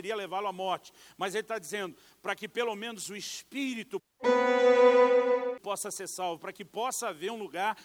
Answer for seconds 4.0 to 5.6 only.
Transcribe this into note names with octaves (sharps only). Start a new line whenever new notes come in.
B3 C4 B4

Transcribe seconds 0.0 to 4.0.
iria levá-lo à morte. Mas ele está dizendo, para que pelo menos o espírito